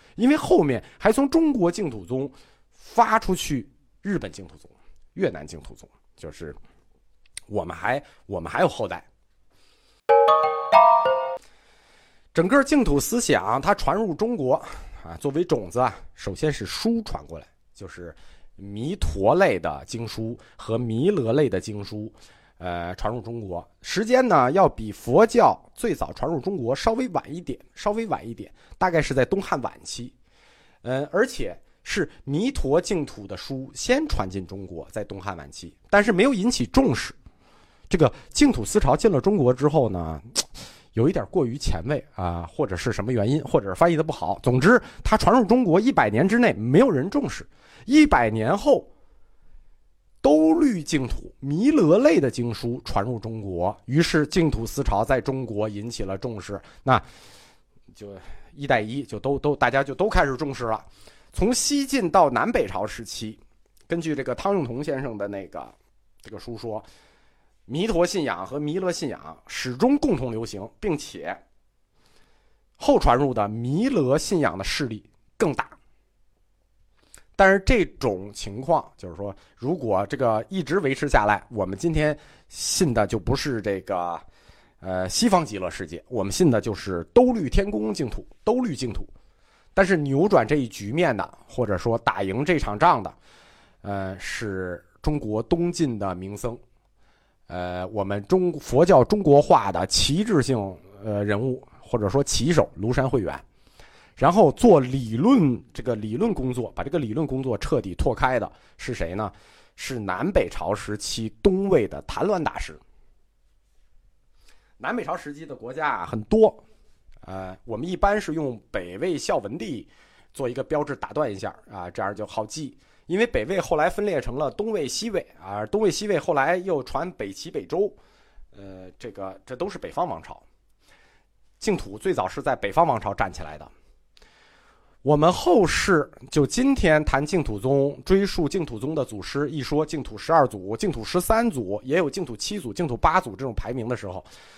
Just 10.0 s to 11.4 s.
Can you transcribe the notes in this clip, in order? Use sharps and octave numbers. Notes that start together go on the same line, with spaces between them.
A#4 C#5 G#5
D#5 C#6 D#6
G5
E5 F5 G5 A#5 B5 D6
C5